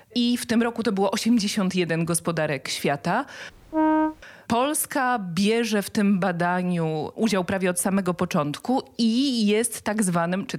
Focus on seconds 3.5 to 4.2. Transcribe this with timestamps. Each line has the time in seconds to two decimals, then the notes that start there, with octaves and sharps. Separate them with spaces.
3.75 D#4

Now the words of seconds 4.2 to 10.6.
Polska bierze w tym badaniu udział prawie od samego początku i jest tak zwanym, czy